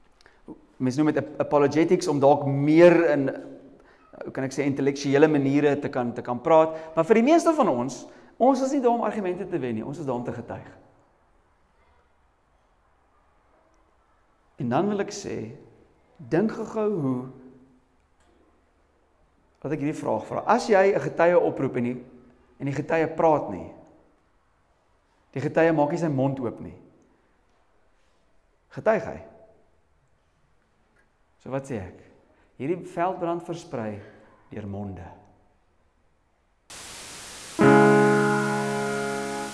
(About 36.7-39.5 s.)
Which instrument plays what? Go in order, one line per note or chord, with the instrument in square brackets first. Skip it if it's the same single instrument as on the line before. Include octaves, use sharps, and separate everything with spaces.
[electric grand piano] C#3 G#3 E4